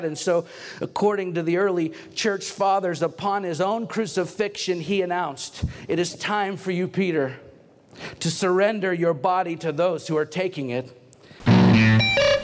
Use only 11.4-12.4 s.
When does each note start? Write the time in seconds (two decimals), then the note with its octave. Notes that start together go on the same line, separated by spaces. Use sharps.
11.47 A#2 F#3
11.73 A2
12.00 G5
12.17 C#5 D5